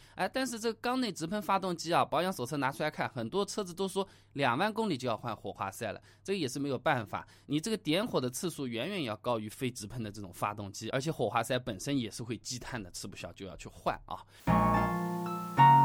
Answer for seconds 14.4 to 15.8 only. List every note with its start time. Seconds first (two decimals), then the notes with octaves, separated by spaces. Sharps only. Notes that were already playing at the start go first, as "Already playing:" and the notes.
14.47 A#1 G#3 C#6
14.74 F4 A5
15.26 E6
15.57 C#3 A#3 F#4 A#5